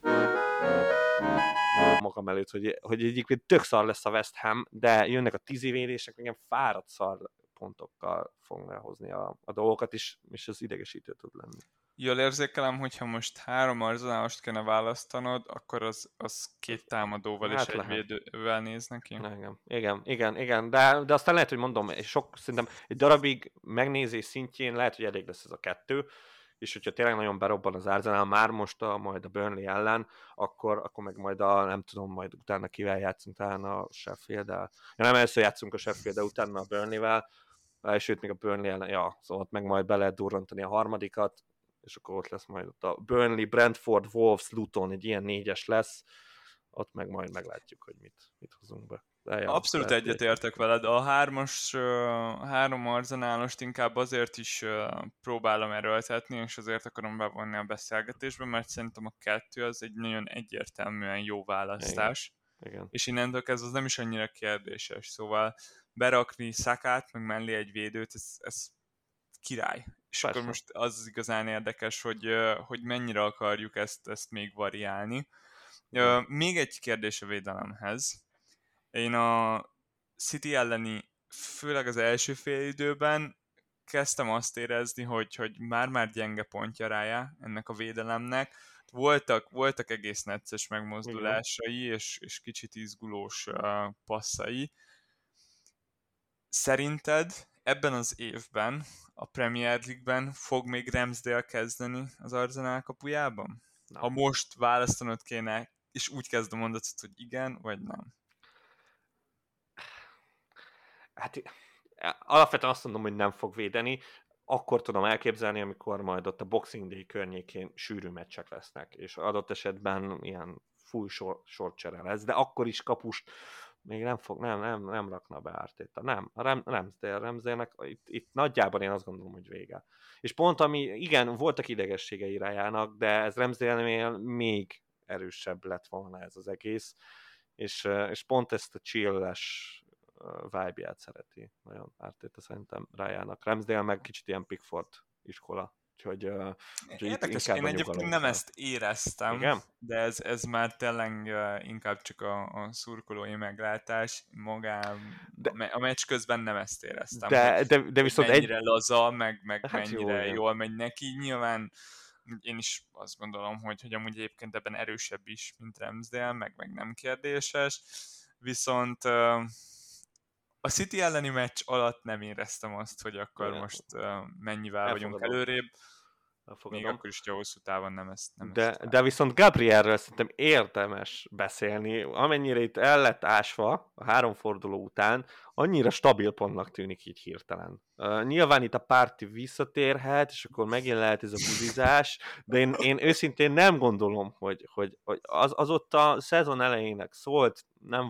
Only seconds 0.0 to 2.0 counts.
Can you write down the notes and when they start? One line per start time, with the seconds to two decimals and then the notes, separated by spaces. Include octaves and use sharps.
0.05 A#2 G#3 B3 D#4 F#4 A#4
0.33 G#4 B4
0.61 F2 C#3 F3 B3 A#4 C#5
0.89 B4 D#5
1.18 D#2 C#3 G#3 D#4
1.37 G#5 B5
1.55 G#5 B5
1.74 F2 C#3 G#3